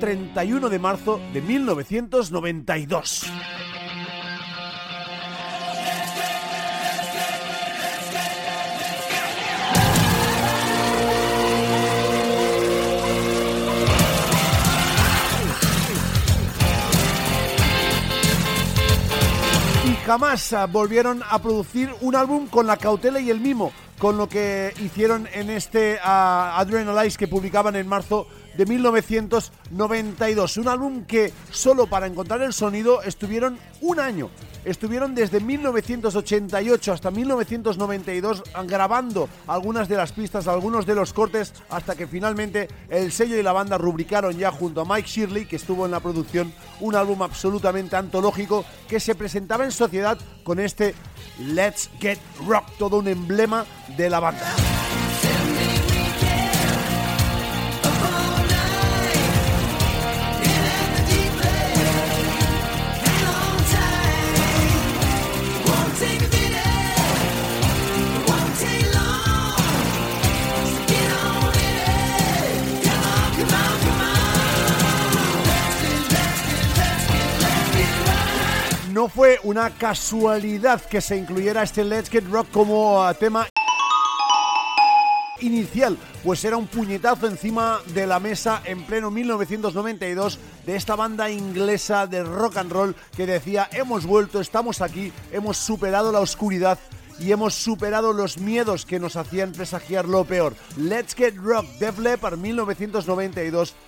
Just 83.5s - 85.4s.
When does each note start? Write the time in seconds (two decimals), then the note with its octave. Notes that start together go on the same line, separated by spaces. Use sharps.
83.57 A5
83.68 B5
83.79 C#6
83.90 D#6
84.05 C#6
84.19 G#5
84.30 B5
84.34 A5
84.55 A5
84.78 G#5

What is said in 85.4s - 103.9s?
inicial, pues era un puñetazo encima de la mesa en pleno 1992 de esta banda inglesa de rock and roll que decía hemos vuelto, estamos aquí, hemos superado la oscuridad y hemos superado los miedos que nos hacían presagiar lo peor. Let's Get Rock, Def Leppard 1992,